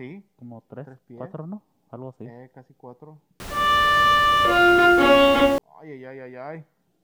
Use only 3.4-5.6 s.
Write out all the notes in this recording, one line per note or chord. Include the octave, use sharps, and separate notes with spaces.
D5
F4
C#4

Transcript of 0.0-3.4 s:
Sí. Como tres, Tres pies. cuatro, ¿no? Algo así. Eh, casi cuatro.